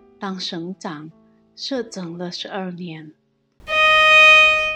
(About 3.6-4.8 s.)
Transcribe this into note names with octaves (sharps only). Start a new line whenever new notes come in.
D#5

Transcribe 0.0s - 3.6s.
当省长，摄整了十二年。